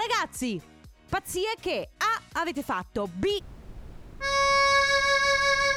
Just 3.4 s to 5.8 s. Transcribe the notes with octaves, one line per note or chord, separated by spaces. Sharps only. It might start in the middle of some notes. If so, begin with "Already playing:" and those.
C#5